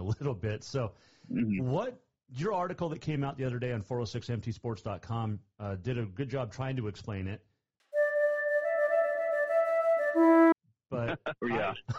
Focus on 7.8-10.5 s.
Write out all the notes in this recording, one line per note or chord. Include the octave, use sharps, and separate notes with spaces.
D5
D5
D5
E5
D5
E5
D5
E5
D5
E5
E5
E5
D5
E4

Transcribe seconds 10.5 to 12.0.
but Yeah.